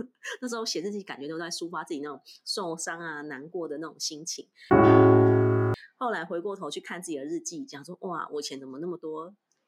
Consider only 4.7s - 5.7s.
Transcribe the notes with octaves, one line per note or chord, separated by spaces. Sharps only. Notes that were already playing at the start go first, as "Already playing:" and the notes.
A2 G#3 C#4 F#4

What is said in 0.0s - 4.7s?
那时候写日记，感觉都在抒发自己那种受伤啊、难过的那种心情。